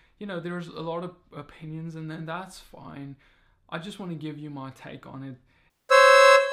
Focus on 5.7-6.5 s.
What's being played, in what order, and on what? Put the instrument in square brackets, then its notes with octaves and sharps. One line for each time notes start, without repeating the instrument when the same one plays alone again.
[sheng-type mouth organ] C5 C#5 E6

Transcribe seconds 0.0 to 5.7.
you know, there's a lot of opinions, and then that's fine. I just want to give you my take on it,